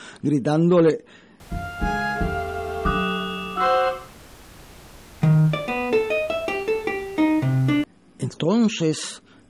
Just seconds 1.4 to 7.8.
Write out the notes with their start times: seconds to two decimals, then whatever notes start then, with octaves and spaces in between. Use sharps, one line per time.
1.52 F2 F5
1.81 C#3 G#3 G#4 G#5
2.21 E2 A3 G4
2.85 D3 F#3 D6 D#6 F#6
3.57 F#4 C5 F#5 E6
5.23 D#3
5.53 D5
5.68 B3
5.93 A4
6.10 D#5
6.30 E5
6.48 G4
6.68 A4
6.87 G4
7.18 D#4
7.42 C3
7.68 D4